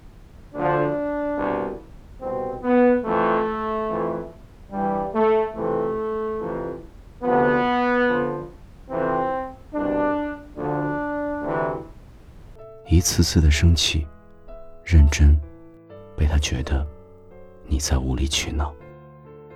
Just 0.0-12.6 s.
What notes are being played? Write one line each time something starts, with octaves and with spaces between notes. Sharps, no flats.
D2 D3 F3 D4
C2 B2
C2 B2 C4
B3
F2 E3 A3
F2 E3
G2 E3 G3
A3
F2 C3 E3 A3
F2 C3 E3
D2 C3 F3 B3
F2 D3 F3
F2 C3 E3 C4
C2 B2 D4
D2 D3 F3 D4
D2 C3 E3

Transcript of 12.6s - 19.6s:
一次次的生气、认真，被他觉得你在无理取闹。